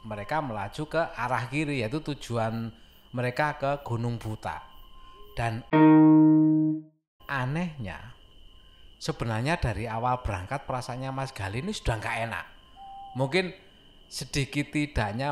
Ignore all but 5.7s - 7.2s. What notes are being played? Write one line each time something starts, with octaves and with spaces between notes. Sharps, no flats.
D#3 D#4 A#4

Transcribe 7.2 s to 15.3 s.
anehnya, sebenarnya dari awal berangkat perasaannya Mas Gali ini sudah nggak enak. Mungkin sedikit tidaknya